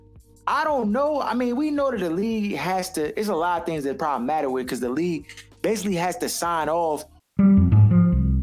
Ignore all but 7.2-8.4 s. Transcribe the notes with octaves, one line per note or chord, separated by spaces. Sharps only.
G3
F2
G#2
F3
C2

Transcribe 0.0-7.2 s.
I don't know. I mean, we know that the league has to. It's a lot of things that probably matter with because the league basically has to sign off